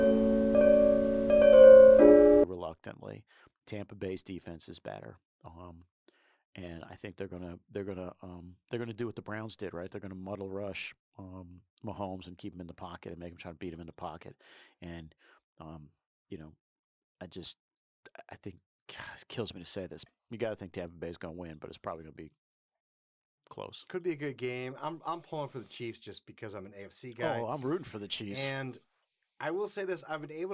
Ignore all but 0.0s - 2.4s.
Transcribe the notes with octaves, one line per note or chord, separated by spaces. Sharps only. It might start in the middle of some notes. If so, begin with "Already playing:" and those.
Already playing: A3 C#4 F#4 A4 C#5
D5
C#5
D5
C#5
C5
C#5
D4 F4 G#4 D5